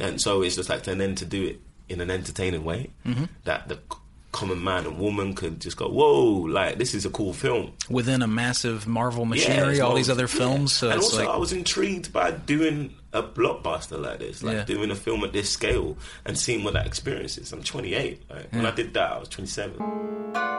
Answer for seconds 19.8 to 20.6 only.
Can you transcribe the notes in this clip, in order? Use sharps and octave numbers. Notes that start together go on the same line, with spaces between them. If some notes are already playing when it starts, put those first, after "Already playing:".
Already playing: G#3 A3 F4 G#4
F4 B4 D5 F#5